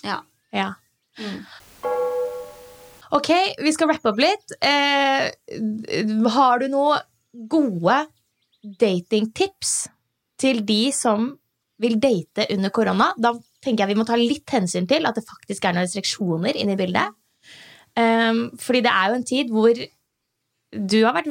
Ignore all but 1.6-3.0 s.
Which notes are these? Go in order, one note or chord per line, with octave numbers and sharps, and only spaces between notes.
B4 D5 G#5 C#6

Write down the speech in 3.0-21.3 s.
Ok, vi skal rappe opp litt. Eh, har du noen gode datingtips til de som vil date under korona? Da tenker jeg vi må ta litt hensyn til at det faktisk er noen restriksjoner inne i bildet. Um, fordi det er jo en tid hvor du har vært